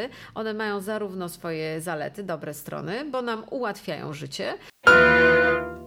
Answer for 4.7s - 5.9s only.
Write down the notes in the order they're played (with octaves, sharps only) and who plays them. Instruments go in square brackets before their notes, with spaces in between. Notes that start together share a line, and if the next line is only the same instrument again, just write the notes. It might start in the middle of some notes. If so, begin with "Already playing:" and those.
[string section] D#2 E3 F4 [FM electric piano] B4 D#6 [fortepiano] F6 [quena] F#6